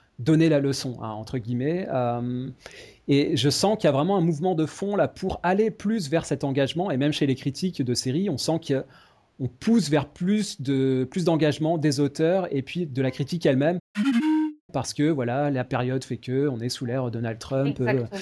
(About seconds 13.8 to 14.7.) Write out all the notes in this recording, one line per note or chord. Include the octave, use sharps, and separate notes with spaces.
G#3
C#4
A#3
D#4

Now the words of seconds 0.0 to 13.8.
donner la leçon, hein, entre guillemets. Euh, et je sens qu'il y a vraiment un mouvement de fond là pour aller plus vers cet engagement. Et même chez les critiques de séries, on sent qu'il on pousse vers plus de plus d'engagement des auteurs et puis de la critique elle-même